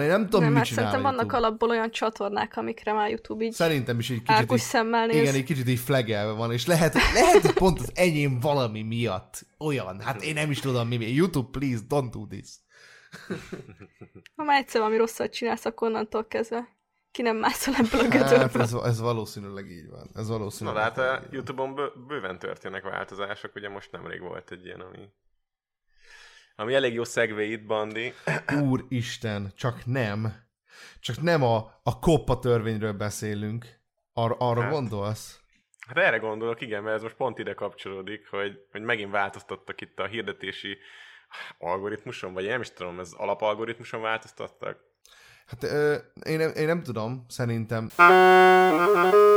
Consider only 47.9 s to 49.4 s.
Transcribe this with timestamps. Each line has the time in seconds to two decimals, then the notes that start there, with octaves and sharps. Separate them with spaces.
47.99 F3
48.09 F#3
48.71 D#3
48.78 F3
48.86 G#3
48.94 F3
49.04 F#3
49.12 G#3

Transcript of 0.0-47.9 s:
én nem tudom, nem, mit hát csinál szerintem vannak alapból olyan csatornák, amikre már YouTube így Szerintem is egy kicsit így, szemmel néz. igen, egy kicsit így flagelve van, és lehet, lehet, hogy pont az enyém valami miatt olyan. Hát én nem is tudom mi. YouTube, please, don't do this. Ha már egyszer valami rosszat csinálsz, akkor onnantól kezdve ki nem mászol ebből a Hát ez, ez valószínűleg így van. Ez Na valószínűleg de hát a. Youtube-on bő- bőven történnek változások, ugye most nemrég volt egy ilyen, ami ami elég jó szegvé itt, Bandi. Úristen, csak nem. Csak nem a, a koppa törvényről beszélünk. Ar- arra Hát. gondolsz? Hát erre gondolok, igen, mert ez most pont ide kapcsolódik, hogy, hogy megint változtattak itt a hirdetési algoritmuson, vagy én nem is tudom, ez alapalgoritmuson változtattak. Hát ö, én, nem, én nem tudom, szerintem